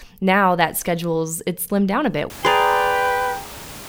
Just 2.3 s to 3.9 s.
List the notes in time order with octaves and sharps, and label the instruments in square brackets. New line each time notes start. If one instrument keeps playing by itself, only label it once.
[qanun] G#4 D5 [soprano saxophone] B4 [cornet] G5 [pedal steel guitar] A#5 C6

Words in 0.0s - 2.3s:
Now that schedule's it's slimmed down a bit.